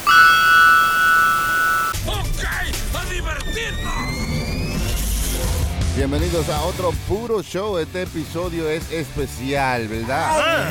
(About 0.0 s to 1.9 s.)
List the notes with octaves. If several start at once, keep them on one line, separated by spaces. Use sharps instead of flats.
D6 E6 F#6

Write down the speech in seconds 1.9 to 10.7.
¡Ok! ¡A divertirnos! Bienvenidos a otro puro show. Este episodio es especial, ¿verdad?